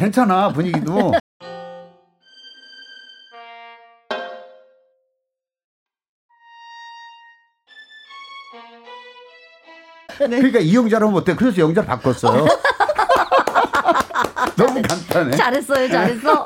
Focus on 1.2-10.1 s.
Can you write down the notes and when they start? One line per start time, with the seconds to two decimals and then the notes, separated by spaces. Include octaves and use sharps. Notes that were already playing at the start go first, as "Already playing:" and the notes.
1.41 F3 F#4 G4
2.24 G6
3.33 A#3
4.11 C5 D#5 F5
6.32 A#5
7.68 A6
8.08 C#6
8.53 A#3
8.85 B4
9.26 E5
9.63 E4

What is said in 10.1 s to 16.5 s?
그러니까 이영재로 하면 어때? 그래서 영재를 바꿨어요. 간단해. 잘했어요, 잘했어.